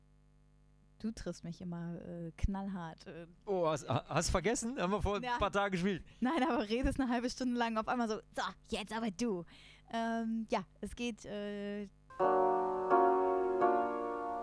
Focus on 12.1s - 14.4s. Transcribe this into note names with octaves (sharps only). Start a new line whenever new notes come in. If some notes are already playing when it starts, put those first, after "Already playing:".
Already playing: C5
F#3 A#3 D4
F#3 A#3 C#4 F4
A#3 D4 F4 C#5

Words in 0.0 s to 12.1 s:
Du triffst mich immer äh, knallhart. Äh. Oh, hast, du vergessen? Haben wir vor ja. ein paar Tagen gespielt. Nein, aber redest eine halbe Stunde lang auf einmal so, so, jetzt aber du. Ähm, ja, es geht äh,